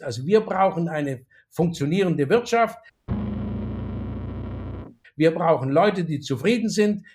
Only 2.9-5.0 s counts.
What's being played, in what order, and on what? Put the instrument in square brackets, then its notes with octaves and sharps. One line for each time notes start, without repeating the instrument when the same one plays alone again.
[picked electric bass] B1 F#2 A#2 G#3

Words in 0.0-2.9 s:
Also wir brauchen eine funktionierende Wirtschaft.